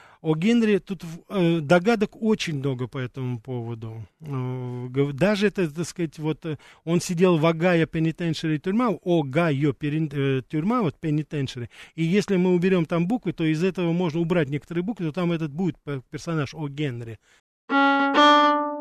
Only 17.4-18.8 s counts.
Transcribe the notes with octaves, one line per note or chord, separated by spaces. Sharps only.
C#4
D4